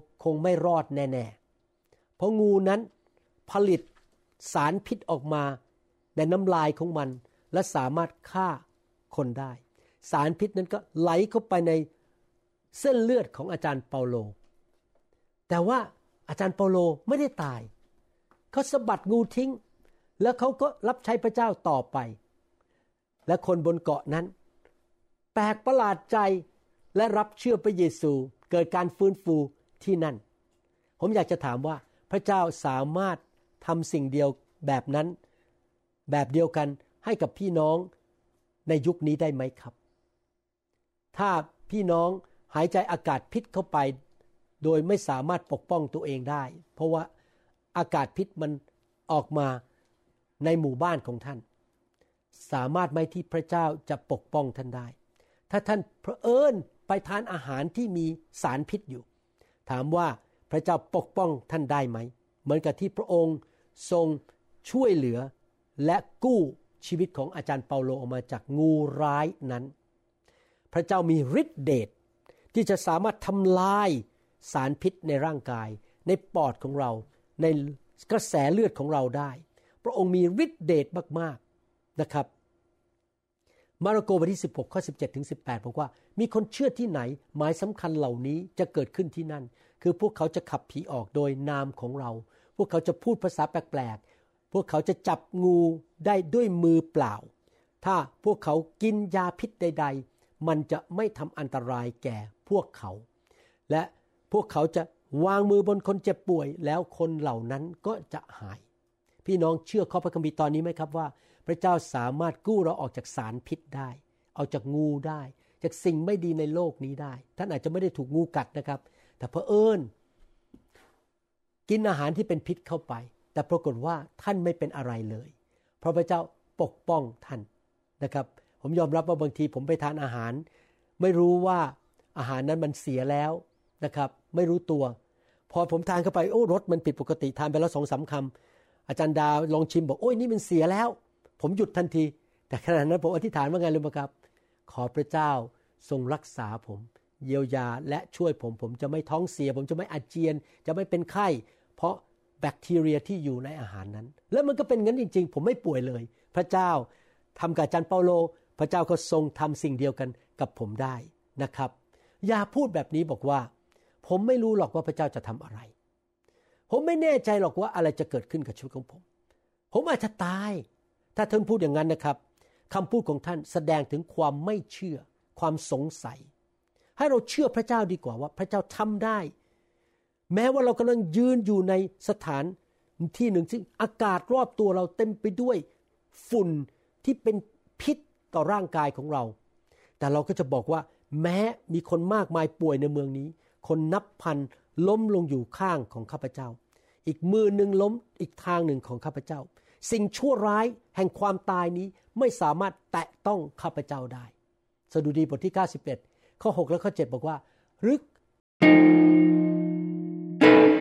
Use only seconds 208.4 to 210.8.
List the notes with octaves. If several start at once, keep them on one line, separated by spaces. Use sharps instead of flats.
F3 D#4
C#4 D#4 A4 B4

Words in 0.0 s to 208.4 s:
คงไม่รอดแน่ๆเพราะงูนั้นผลิตสารพิษออกมาในน้ำลายของมันและสามารถฆ่าคนได้สารพิษนั้นก็ไหลเข้าไปในเส้นเลือดของอาจารย์เปาโลแต่ว่าอาจารย์เปาโลไม่ได้ตายเขาสะบัดงูทิ้งแล้วเขาก็รับใช้พระเจ้าต่อไปและคนบนเกาะนั้นแปลกประหลาดใจและรับเชื่อพระเยซูเกิดการฟื้นฟูที่นั่นผมอยากจะถามว่าพระเจ้าสามารถทำสิ่งเดียวแบบนั้นแบบเดียวกันให้กับพี่น้องในยุคนี้ได้ไหมครับถ้าพี่น้องหายใจอากาศพิษเข้าไปโดยไม่สามารถปกป้องตัวเองได้เพราะว่าอากาศพิษมันออกมาในหมู่บ้านของท่านสามารถไหมที่พระเจ้าจะปกป้องท่านได้ถ้าท่านเพอเอิญไปทานอาหารที่มีสารพิษอยู่ถามว่าพระเจ้าปกป้องท่านได้ไหมเหมือนกับที่พระองค์ทรงช่วยเหลือและกู้ชีวิตของอาจารย์เปาโลออกมาจากงูร้ายนั้นพระเจ้ามีฤทธิเดชที่จะสามารถทำลายสารพิษในร่างกายในปอดของเราในกระแสเลือดของเราได้พระองค์มีฤทธิเดชมากๆนะครับ มาระโกบทที่ 16 ข้อ 17ถึง18 บอกว่า มีคนเชื่อที่ไหนหมายสำคัญเหล่านี้จะเกิดขึ้นที่นั่นคือพวกเขาจะขับผีออกโดยนามของเราพวกเขาจะพูดภาษาแปลกๆ พวกเขาจะจับงูได้ด้วยมือเปล่าถ้าพวกเขากินยาพิษใดๆ มันจะไม่ทำอันตรายแก่พวกเขาและพวกเขาจะวางมือบนคนเจ็บป่วย แล้วคนเหล่านั้นก็จะหายพี่น้องเชื่อข้อพระคัมภีร์ตอนนี้ไหมครับว่าพระเจ้าสามารถกู้เราออกจากสารพิษได้ออกจากงูได้จากสิ่งไม่ดีในโลกนี้ได้ ท่านอาจจะไม่ได้ถูกงูกัดนะครับแต่เพอเอิญกินอาหารที่เป็นพิษเข้าไปแต่ปรากฏว่าท่านไม่เป็นอะไรเลยเพราะพระเจ้าปกป้องท่านนะครับผมยอมรับว่าบางทีผมไปทานอาหารไม่รู้ว่าอาหารนั้นมันเสียแล้วนะครับ ไม่รู้ตัวพอผมทานเข้าไปโอ้รสมันผิดปกติทานไปแล้วสองสาคำอาจารย์ดาลองชิมบอกโอ้ยนี่มันเสียแล้วผมหยุดทันทีแต่ขณะนั้นผมอธิษฐานว่าไงรู้ไหมครับขอพระเจ้าทรงรักษาผมเยียวยาและช่วยผมผมจะไม่ท้องเสีย ผมจะไม่อาเจียนจะไม่เป็นไข้เพราะแบคทีเรียที่อยู่ในอาหารนั้น แล้วมันก็เป็นงั้นจริง ๆ ผมไม่ป่วยเลยพระเจ้าทำกับจันเปาโลพระเจ้าก็ทรงทำสิ่งเดียวกันกับผมได้นะครับอย่าพูดแบบนี้บอกว่าผมไม่รู้หรอกว่าพระเจ้าจะทำอะไรผมไม่แน่ใจหรอกว่าอะไรจะเกิดขึ้นกับชีวิตของผมผมอาจจะตายถ้าท่านพูดอย่างนั้นนะครับคำพูดของท่านแสดงถึงความไม่เชื่อความสงสัยให้เราเชื่อพระเจ้าดีกว่าว่าพระเจ้าทำได้แม้ว่าเรากำลังยืนอยู่ในสถานที่หนึ่งซึ่งอากาศรอบตัวเราเต็มไปด้วยฝุ่นที่เป็นพิษต่อร่างกายของเราแต่เราก็จะบอกว่าแม้มีคนมากมายป่วยในเมืองนี้คนนับพันล้มลงอยู่ข้างของข้าพเจ้าอีกมือหนึ่งล้มอีกทางหนึ่งของข้าพเจ้าสิ่งชั่วร้ายแห่งความตายนี้ไม่สามารถแตะต้องข้าพเจ้าได้สดุดีบทที่ 91 ข้อ 6 และข้อ 7 บอกว่า หรือ